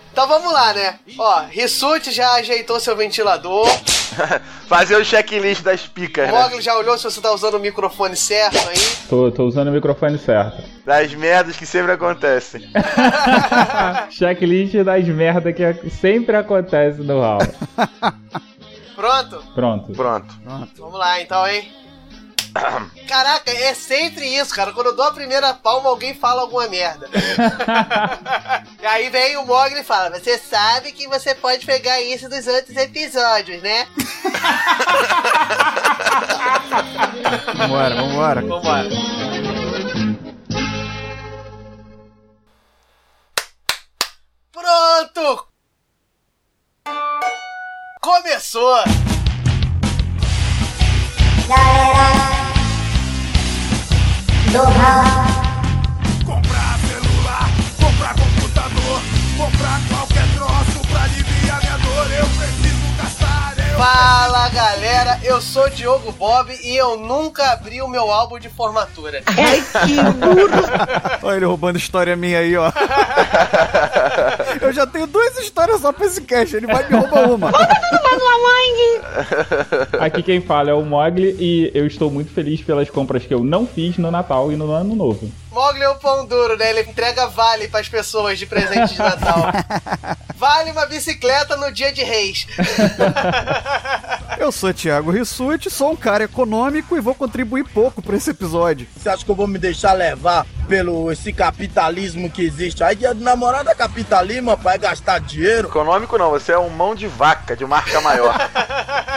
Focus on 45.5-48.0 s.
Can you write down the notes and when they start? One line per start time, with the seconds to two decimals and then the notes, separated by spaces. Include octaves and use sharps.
46.86 D4
47.22 F#5